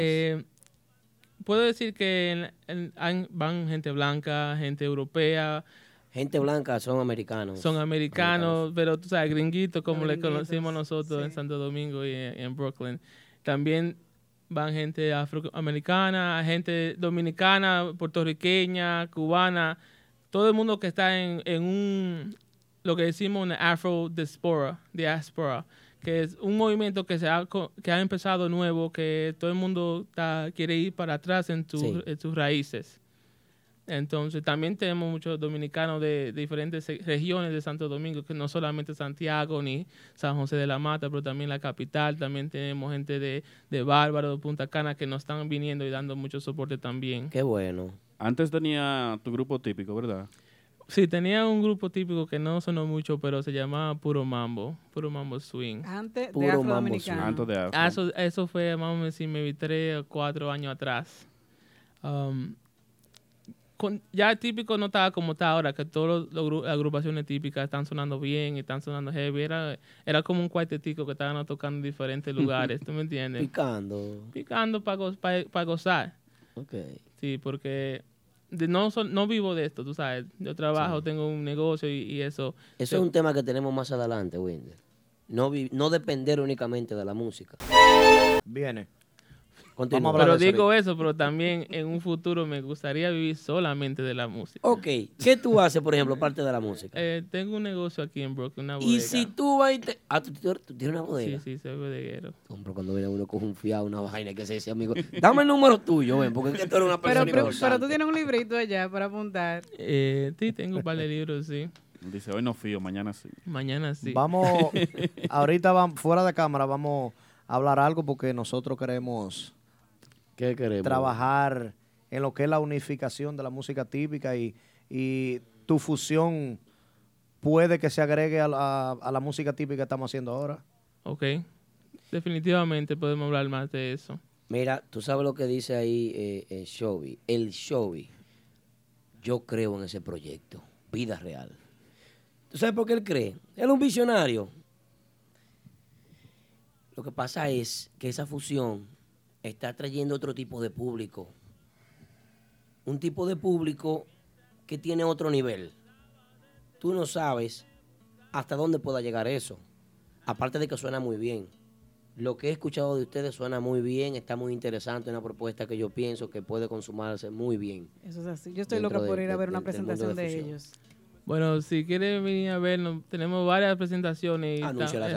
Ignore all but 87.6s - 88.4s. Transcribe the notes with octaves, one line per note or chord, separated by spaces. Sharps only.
C4 D#4 A4 B5
A5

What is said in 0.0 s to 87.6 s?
Eh, puedo decir que en- en- van gente blanca, gente europea, Gente blanca son americanos. son americanos, pero tú sabes, gringuitos como le conocimos nosotros en. Santo Domingo y en, en Brooklyn. También van gente afroamericana, gente dominicana, puertorriqueña, cubana, todo el mundo que está en, en un, lo que decimos una afro diaspora, diaspora, que es un movimiento que se ha, co- que ha empezado nuevo, que todo el mundo está, quiere ir para atrás en, tu- Sí. en sus raíces. Entonces, también tenemos muchos dominicanos de, de diferentes regiones de Santo Domingo, que no solamente Santiago ni San José de la Mata, pero también la capital. También tenemos gente de, de Bárbaro, de Punta Cana, que nos están viniendo y dando mucho soporte también. Qué bueno. Antes tenía tu grupo típico, ¿verdad? Sí, tenía un grupo típico que no sonó mucho, pero se llamaba Puro Mambo, Puro Mambo Swing. Antes de Puro mambo afrodominicano. Antes de Afro. Ah, eso, eso fue, vamos a decir, maybe tres o cuatro años atrás. Um, con- ya típico no estaba como está ahora, que todas las agrupaciones típicas están sonando bien y están sonando heavy. Era, era como un cuartetico que estaban tocando en diferentes lugares, ¿tú me entiendes? Picando. Picando para gozar. Ok. Sí, porque de- no, son- no vivo de esto, tú sabes. Yo trabajo, tengo un negocio y, y eso. Eso es un tema que tenemos más adelante, Winder. No, vi- no depender únicamente de la música.